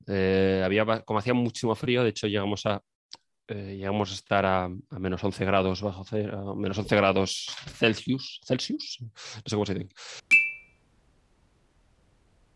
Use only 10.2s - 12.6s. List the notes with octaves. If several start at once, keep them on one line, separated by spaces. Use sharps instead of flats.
D7 E7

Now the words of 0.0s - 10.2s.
Eh, había, como hacía muchísimo frío, de hecho llegamos a, eh, llegamos a estar a, a menos 11 grados bajo cero, a menos 11 grados Celsius, Celsius, no sé cómo se dice,